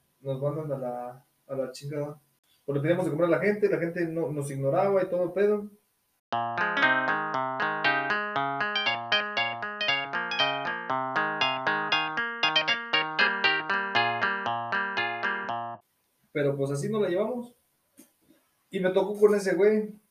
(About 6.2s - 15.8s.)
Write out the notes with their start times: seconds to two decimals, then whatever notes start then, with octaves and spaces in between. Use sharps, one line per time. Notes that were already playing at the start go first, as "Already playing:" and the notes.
6.32 A#2
6.58 F3 G#3
6.77 C#4
6.82 C3 C4 D#4
7.08 D#3 G#3
7.34 C3
7.60 D#3 G#3
7.84 C#3 D#4 G4
8.10 G#3
8.36 C#3
8.61 G#3
8.76 G5
8.86 A#2 C#5 F5
9.12 G#3 D#5 G5
9.37 A#2 C#5 F5
9.63 G#3
9.81 D#5
9.88 C#3 C#5 F5
10.13 F3 A#3
10.31 G#5
10.39 C#3 D#5 G5
10.65 F3 A#3
10.90 C3
11.16 D#3 G#3
11.41 C3 F5 G#5
11.67 D#3 G#3
11.92 D#3 F5 G#5
12.17 A#3
12.43 D#3 F5 G#5
12.56 D#5 G5
12.68 A#3 C#5 F5
12.93 D#3 A#4 C#5
13.19 G3 A#3 G#4 C5
13.44 D#3 G4 A#4
13.70 G3 A#3
13.95 A#2 F4 G#4
14.22 G3 A#3
14.46 A#2
14.72 G3 A#3
14.97 A#2 F4 G#4
15.23 G3 A#3
15.49 A#2